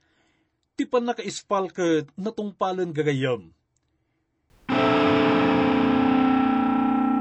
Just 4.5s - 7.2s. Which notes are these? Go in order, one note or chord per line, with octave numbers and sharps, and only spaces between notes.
C4 D4 A4 A#4 C5 E5